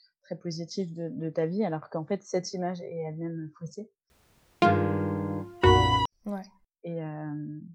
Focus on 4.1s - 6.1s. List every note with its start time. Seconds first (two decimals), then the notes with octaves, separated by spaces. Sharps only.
4.62 G2 D#3 G#3 F4
5.63 B1 F#2 A#2 F#4 F5 B5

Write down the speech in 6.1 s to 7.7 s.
Ouais. Et